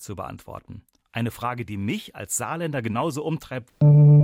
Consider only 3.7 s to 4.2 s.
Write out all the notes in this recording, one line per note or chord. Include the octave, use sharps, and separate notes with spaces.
D3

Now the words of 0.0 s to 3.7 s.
zu beantworten. Eine Frage, die mich als Saarländer genauso umtreibt